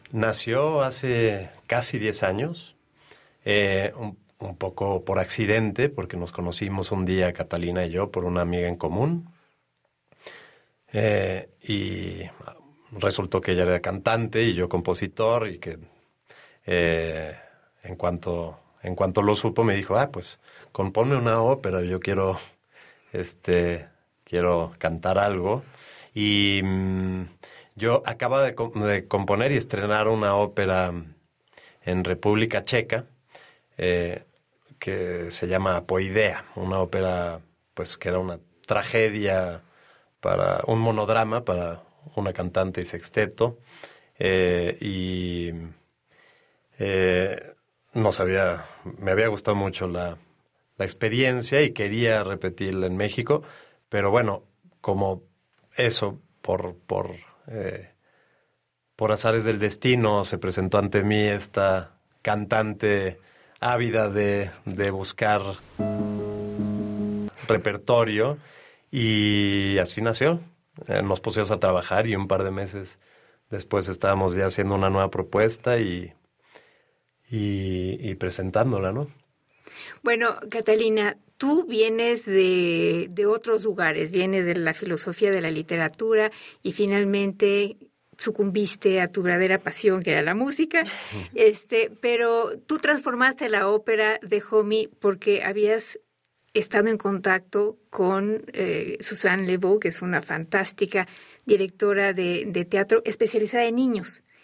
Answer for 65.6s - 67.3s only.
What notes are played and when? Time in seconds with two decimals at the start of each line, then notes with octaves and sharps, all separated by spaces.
65.79 G#2 E5
65.99 G#2
66.18 G#3
66.38 G#3
66.59 G#2
66.78 G#2
66.98 G#3